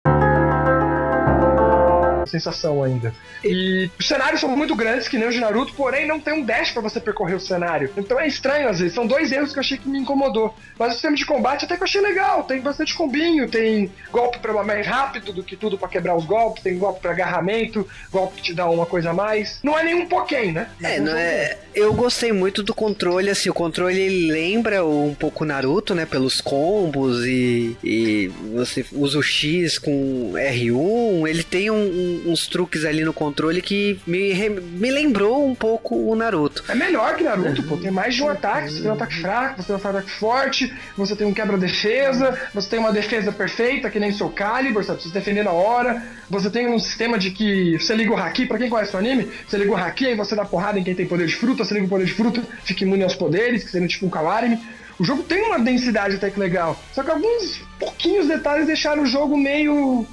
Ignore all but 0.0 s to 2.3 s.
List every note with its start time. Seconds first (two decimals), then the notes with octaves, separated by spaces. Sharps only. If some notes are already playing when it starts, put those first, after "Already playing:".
0.05 D2 D3 C4
0.21 G#4
0.35 E4
0.51 C4
0.66 C4
0.81 G#4
0.96 E4
1.12 C4
1.26 C#2 C#3 F3
1.42 C4
1.57 A3
1.72 F3
1.88 F3
2.03 C4